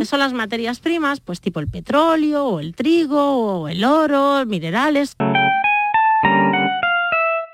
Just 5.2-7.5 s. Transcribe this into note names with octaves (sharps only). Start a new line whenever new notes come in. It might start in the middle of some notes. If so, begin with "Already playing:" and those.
Already playing: C#3 F#3 A3
G5
G#5
A5
D3 G3 A#3 C#4 A#5
F#5
F5
E5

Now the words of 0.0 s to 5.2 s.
Son las materias primas, pues tipo el petróleo o el trigo o el oro, minerales,